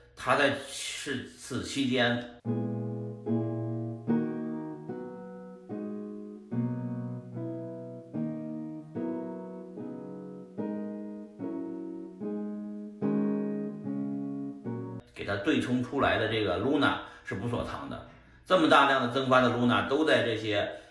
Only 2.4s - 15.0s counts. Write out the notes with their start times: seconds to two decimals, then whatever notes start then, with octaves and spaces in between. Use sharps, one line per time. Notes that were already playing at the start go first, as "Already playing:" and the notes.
2.45 A#2 G#3 B3 E4 G#4
3.26 A#2 A#3 E4 G#4
4.07 D#3 A#3 D#4 F#4 A#4
4.88 F#3 B3 F#4
5.69 G#3 D#4 F#4
6.51 B2 F#3 A#3
7.32 B2 F#3 B3 E4
8.14 D#3 A#3 D#4
8.95 F#3 B3 E4 A#4
9.76 C#3 F#3 B3 D#4 G#4
10.58 G#3 D#4 A#4
11.39 F#3 C#4 E4 A#4
12.20 G#3 D#4 G#4
13.01 D#3 G#3 C#4 F#4 A#4
13.83 C#3 G#3 C#4
14.64 A#2 F#3 C#4 F#4 A#4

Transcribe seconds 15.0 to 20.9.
给它对冲出来的这个 Luna 是不锁仓的，这么大量的增发的 Luna 都在这些